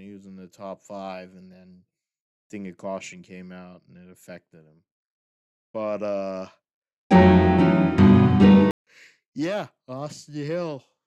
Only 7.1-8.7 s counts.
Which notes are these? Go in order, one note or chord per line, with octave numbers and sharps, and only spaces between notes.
F2 F#3 A3 D#4 C#5 G5
E3 C#4 D#4
G2 B2 D3
G3 A3 D#4 B4